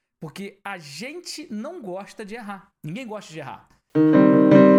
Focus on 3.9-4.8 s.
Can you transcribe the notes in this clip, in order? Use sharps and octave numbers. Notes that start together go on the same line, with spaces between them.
D#3
G3 C4
D#3
G3 C4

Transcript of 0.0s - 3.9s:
Porque a gente não gosta de errar. Ninguém gosta de errar.